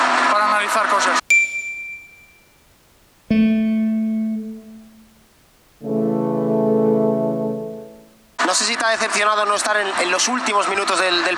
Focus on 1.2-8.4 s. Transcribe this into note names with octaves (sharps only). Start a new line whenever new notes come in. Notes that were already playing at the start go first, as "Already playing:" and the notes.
D7
A3
C#3 E3 A3